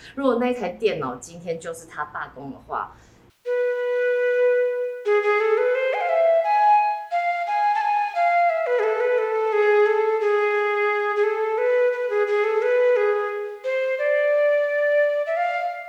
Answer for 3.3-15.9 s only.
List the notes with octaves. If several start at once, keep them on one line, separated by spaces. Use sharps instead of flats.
B4
G#4
G#4
A4
B4
C5
G#5
F5
E5
G#5
F5
G#5
A5
G#5
F5
E5
B4
G#4
A4
B4
A4
G#4
A4
G#4
G#4
A4
B4
B4
G#4
G#4
A4
B4
G#4
C5
D5
E5
F5